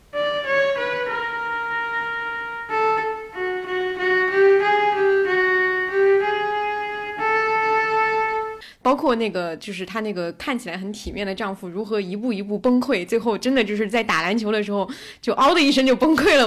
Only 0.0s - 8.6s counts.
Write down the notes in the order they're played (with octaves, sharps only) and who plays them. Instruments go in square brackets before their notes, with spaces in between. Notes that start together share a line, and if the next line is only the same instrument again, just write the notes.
[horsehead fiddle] D5
C#5
B4
A#4
A4
F#4
F#4
F#4
G4
G#4
G4
F#4
G4
G#4
A4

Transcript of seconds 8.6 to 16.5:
包括那个就是他那个看起来很体面的丈夫如何一步一步崩溃，最后真的就是在打篮球的时候就嗷的一声就崩溃了。